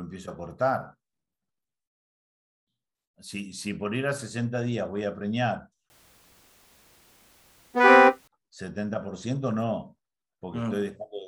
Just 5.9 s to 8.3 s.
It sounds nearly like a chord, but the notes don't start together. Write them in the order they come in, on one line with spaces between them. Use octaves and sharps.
B3 B4 G4 C4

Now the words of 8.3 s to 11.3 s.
70%, no, porque ah. estoy dejando